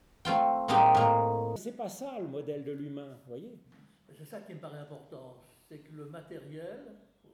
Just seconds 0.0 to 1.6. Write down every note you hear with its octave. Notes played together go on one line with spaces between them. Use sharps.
A3 C4 F4 G5
A#2 G3 G#3 C4 D#4 G4
A2 A#3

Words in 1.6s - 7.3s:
C'est pas ça le modèle de l'humain, voyez? C'est ça qui me paraît important c'est que le matériel,